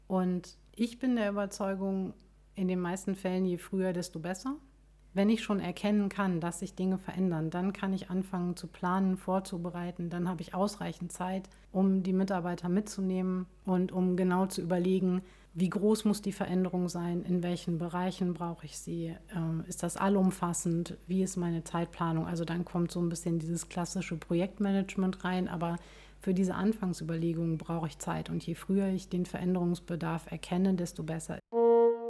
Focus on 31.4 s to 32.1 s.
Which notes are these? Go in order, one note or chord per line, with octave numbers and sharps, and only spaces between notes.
A#3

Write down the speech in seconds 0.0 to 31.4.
Und ich bin der Überzeugung, in den meisten Fällen, je früher, desto besser. Wenn ich schon erkennen kann, dass sich Dinge verändern, dann kann ich anfangen zu planen, vorzubereiten. Dann habe ich ausreichend Zeit, um die Mitarbeiter mitzunehmen und um genau zu überlegen, wie groß muss die Veränderung sein, in welchen Bereichen brauche ich sie, ähm, ist das allumfassend, wie ist meine Zeitplanung. Also dann kommt so ein bisschen dieses klassische Projektmanagement rein, aber für diese Anfangsüberlegungen brauche ich Zeit und je früher ich den Veränderungsbedarf erkenne, desto besser